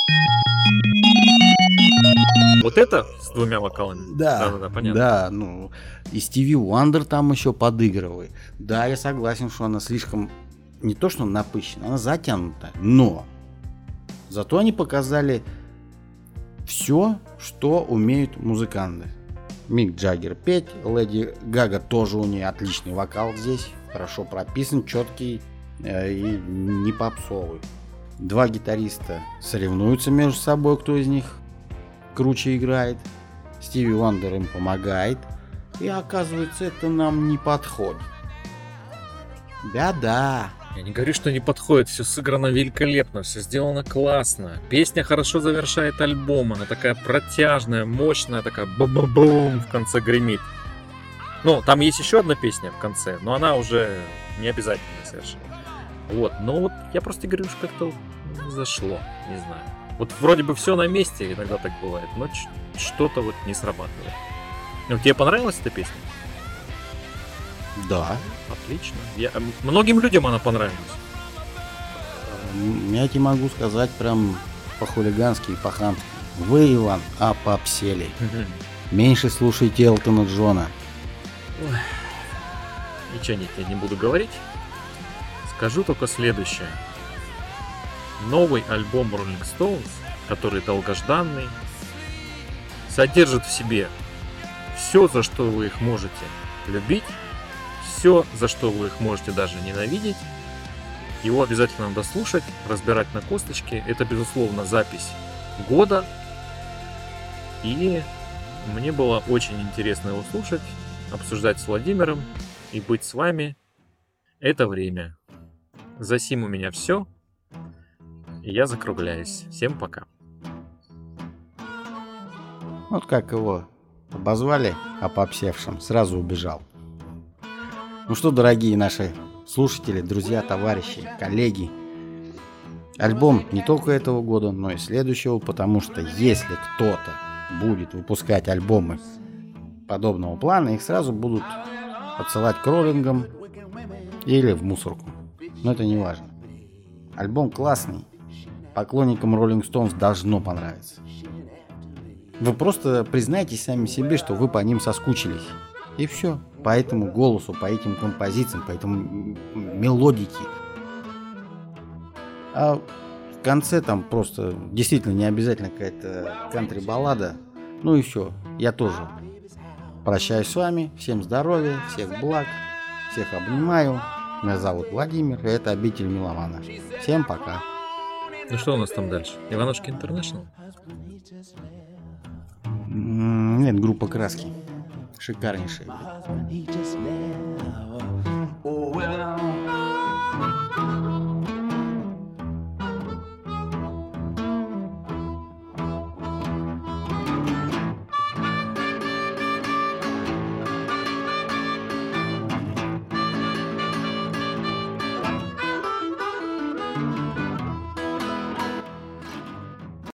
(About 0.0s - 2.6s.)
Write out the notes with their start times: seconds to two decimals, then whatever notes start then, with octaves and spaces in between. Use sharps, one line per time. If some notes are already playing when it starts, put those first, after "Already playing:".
Already playing: G#5
0.08 D#3
0.28 A#2
0.46 A#2
0.66 G#3
0.84 G#3
1.03 A#3 G#5
1.16 F#5
1.22 A#3
1.28 F#5
1.41 F#3 F#5
1.59 F#3
1.78 A#3 G#5
1.92 F#5
1.97 A#2
2.04 D#5
2.16 A#2 G#5
2.29 F#5
2.35 A#3
2.41 F5